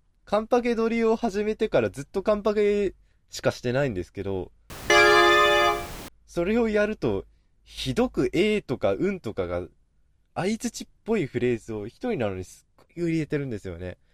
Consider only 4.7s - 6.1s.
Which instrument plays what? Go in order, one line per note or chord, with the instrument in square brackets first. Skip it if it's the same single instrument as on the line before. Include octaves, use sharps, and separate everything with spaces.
[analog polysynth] F4 G#4 D5 D6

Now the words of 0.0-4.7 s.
カンパケ撮りを始めてからずっとカンパケしかしてないんですけど、